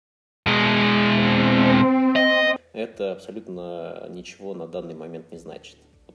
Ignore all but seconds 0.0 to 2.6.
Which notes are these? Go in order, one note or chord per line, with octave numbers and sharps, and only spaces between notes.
B2 G#3
C4
D#5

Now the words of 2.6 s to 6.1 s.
это абсолютно ничего на данный момент не значит